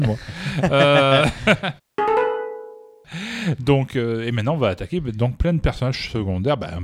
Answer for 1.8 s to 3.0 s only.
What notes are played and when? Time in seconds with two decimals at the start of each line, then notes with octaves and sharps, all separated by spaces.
1.98 G#4
2.08 A4
2.17 B4